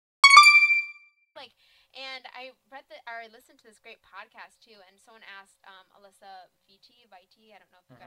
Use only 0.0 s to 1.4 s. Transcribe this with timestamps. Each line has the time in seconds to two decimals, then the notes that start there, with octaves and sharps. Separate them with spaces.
0.24 C#6
0.30 C#7
0.37 D6
0.43 D7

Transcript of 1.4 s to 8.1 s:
like and i read the or i listened to this great podcast too and someone asked um Alisa Vitti Vitti i don't know if you Mhm.